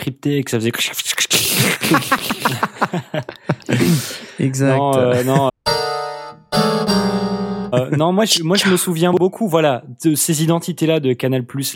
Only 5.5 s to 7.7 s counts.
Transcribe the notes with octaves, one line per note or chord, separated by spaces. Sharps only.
D3 D4 D#4 A#4
D3 E3 G#3 A3 C#4 D5
B1 G2 G#3 G5 A#5